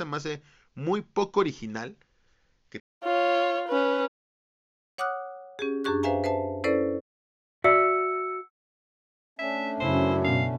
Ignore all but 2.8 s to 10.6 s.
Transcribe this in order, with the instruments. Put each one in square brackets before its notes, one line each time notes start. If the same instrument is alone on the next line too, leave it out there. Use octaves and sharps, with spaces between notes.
[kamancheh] F4 C#5
C#4 B4
[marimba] C#5 F#5 D6 D#6 F6 F#6
C#4 G4 G#4
F#2 D4 G4 G#4 C#6 F#6
B4 C5 E5 F5 G#5 A#5
B4 C5 E5 A5
C#4 E4 A4 B4 C5 D5
[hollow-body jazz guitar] F#4 D5 E5 [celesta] E6 C#7
[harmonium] A3 C#4 D4 [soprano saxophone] E5
[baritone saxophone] F#2 [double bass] C#3 E4 [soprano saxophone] C5
[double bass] B2 [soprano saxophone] F5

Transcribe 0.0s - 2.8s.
me hace muy poco original que